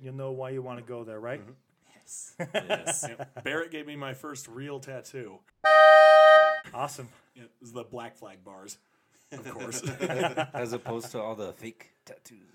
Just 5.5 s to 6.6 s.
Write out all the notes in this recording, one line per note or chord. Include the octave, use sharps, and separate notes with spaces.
D#5 G5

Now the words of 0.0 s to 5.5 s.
and you'll know why you want to go there, right? Yes. Yes. Yeah. Barrett gave me my first real tattoo.